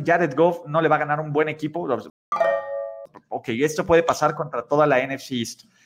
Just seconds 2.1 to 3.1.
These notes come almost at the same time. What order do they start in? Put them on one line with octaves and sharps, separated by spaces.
D6 G#5 E5 C#5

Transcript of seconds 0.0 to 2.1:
Jared Goff no le va a ganar un buen equipo.